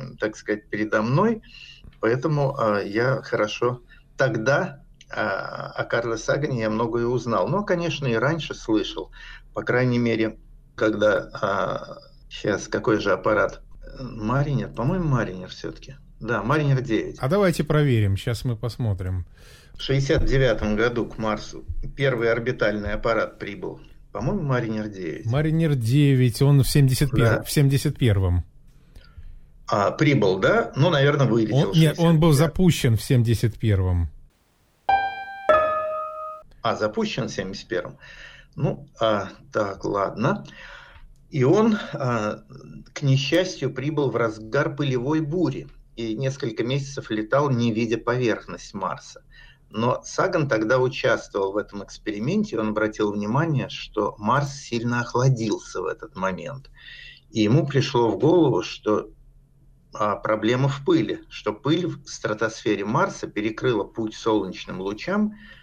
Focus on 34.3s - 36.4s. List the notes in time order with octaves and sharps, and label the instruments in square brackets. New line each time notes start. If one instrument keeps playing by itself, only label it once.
[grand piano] G5
[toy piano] D#5 [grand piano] D#6 E6